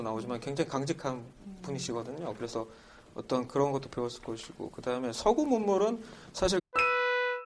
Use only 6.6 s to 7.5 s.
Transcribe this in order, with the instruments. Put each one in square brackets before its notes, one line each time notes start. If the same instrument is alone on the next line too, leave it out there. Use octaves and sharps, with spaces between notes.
[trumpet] B4 [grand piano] E6 D#7